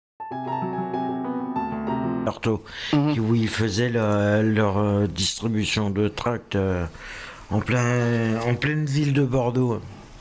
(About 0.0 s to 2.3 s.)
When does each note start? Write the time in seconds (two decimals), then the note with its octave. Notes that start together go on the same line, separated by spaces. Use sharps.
0.20 A5
0.31 C3 G#5
0.46 C3 A#5
0.52 A5
0.62 F#3
0.73 G#5
0.78 F#3
0.93 C3 G#5
1.09 C3
1.24 B3
1.40 B3
1.56 D2 A5
1.72 D2
1.87 C3 A#5
2.03 F3